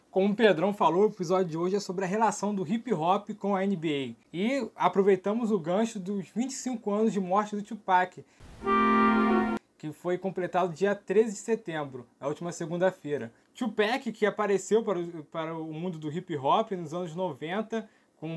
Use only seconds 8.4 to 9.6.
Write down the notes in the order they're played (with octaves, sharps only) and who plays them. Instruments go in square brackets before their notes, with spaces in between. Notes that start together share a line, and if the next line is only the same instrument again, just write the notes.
[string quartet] A3 C4 F4 A#4 [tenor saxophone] G4
[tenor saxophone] G4
F#4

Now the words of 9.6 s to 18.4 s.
que foi completado dia 13 de setembro, na última segunda-feira. Tupac, que apareceu para o, para o mundo do hip hop nos anos 90, com